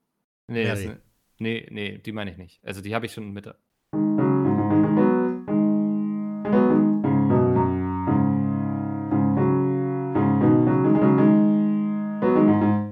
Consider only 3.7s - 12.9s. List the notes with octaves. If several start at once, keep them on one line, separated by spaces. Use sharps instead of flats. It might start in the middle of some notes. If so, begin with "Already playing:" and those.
D#3 G#3
C#3 F#3
G#2
G#2
D#3 G#3
D#3 G#3
F#3 B3
D#3 G#3
G#3
F#3 B3
D#3 G#3
G#2 C#3
F#2 B2
F#2
G#2 C#3
G#2 C#3
C#3 F#3
G#2 C#3
B2 D#3
C#3 F#3
D#3 G#3
G#3
C#3 F#3
D#3 G#3
F#3 B3
D#3 G#3
G#2
G#2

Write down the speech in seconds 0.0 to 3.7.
Nee, Mary. nee, nee, die meine ich nicht. Also die habe ich schon mit